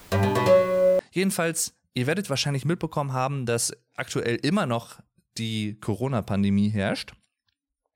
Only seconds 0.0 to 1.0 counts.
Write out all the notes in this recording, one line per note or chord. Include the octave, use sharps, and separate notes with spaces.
G2
B2
B2
F#3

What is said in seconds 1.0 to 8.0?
Jedenfalls, ihr werdet wahrscheinlich mitbekommen haben, dass aktuell immer noch die Corona-Pandemie herrscht.